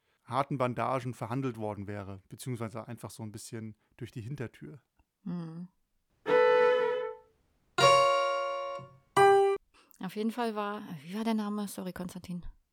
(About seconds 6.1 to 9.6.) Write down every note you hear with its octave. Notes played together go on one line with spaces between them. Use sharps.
A4 B4
F4 A#4 C#5
G4 B5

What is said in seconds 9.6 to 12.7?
Auf jeden Fall war, wie war der Name? Sorry, Konstantin.